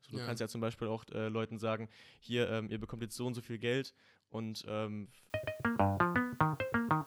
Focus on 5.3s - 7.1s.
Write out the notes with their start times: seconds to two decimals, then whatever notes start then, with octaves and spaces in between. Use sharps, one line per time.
5.34 D#5
5.47 D#5
5.65 A#3
5.79 G2
6.00 F3
6.16 B3
6.41 D#3
6.60 C5
6.74 A#3
6.91 D#3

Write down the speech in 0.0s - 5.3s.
So, du Ja. kannst ja zum Beispiel auch äh, Leuten sagen, hier, ähm, ihr bekommt jetzt so und so viel Geld und ähm,